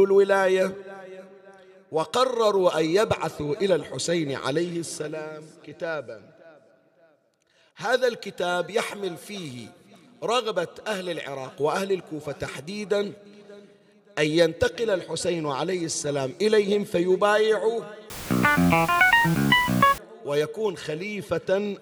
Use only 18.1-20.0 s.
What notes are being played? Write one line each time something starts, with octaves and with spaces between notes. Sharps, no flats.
B1
D4
F2
E3
F4
F#5
A#5
E3
C#2
B5
B1
C#5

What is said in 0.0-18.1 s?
الولاية وقرروا أن يبعثوا إلى الحسين عليه السلام كتابا. هذا الكتاب يحمل فيه رغبة أهل العراق وأهل الكوفة تحديدا أن ينتقل الحسين عليه السلام إليهم فيبايعوا